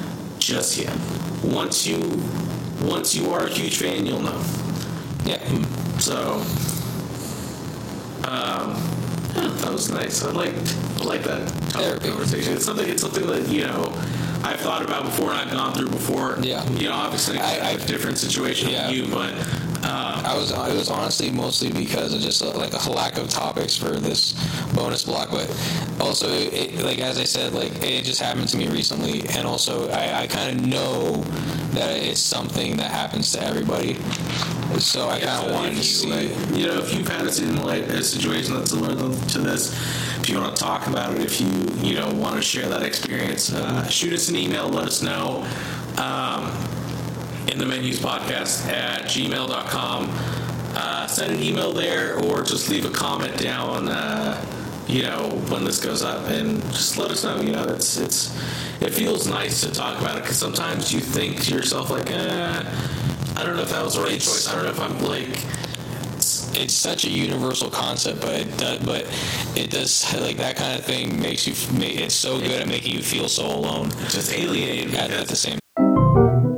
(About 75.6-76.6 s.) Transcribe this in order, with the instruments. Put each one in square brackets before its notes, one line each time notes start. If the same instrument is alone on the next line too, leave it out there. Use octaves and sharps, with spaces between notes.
[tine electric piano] G3 C4 D#4 E5
G1 A#2 D3 E3 F3 C6
A1 D#2 A#2 G4 A#4 F#5
B2 E5
D#3 B3 B4